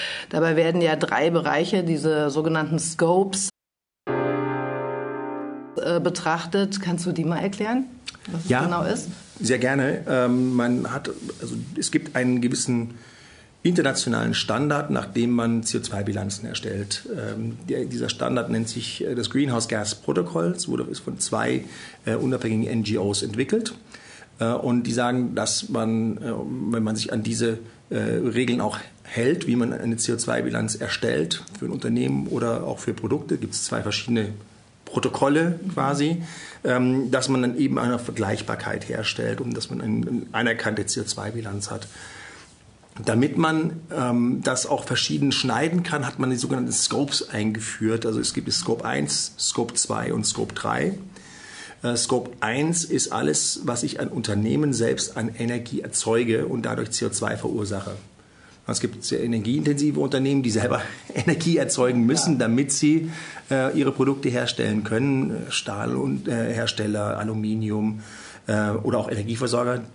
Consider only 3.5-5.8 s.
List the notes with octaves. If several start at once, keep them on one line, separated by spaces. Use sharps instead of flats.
C3 D4 F4 G4 G#4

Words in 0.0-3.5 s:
Dabei werden ja drei Bereiche, diese sogenannten Scopes,